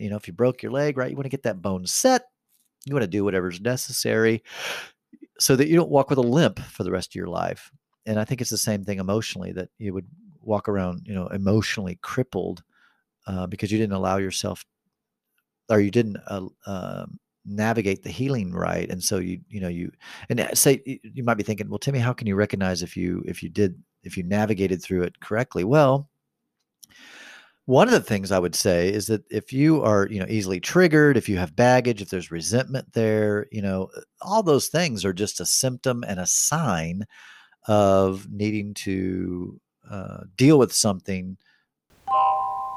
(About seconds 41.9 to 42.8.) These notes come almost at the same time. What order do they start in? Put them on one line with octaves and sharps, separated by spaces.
G5 C6 D#5 B5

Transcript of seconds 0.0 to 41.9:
You know, if you broke your leg, right, you want to get that bone set. You want to do whatever's necessary so that you don't walk with a limp for the rest of your life. And I think it's the same thing emotionally that you would walk around, you know, emotionally crippled uh, because you didn't allow yourself or you didn't uh, uh, navigate the healing right. And so you, you know, you, and uh, say, you might be thinking, well, Timmy, how can you recognize if you, if you did, if you navigated through it correctly? Well, one of the things I would say is that if you are, you know, easily triggered, if you have baggage, if there's resentment there, you know, uh, all those things are just a symptom and a sign of needing to uh, deal with something